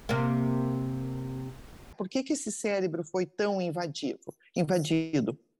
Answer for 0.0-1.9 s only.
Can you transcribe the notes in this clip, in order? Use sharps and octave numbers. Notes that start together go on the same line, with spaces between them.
C3 A#3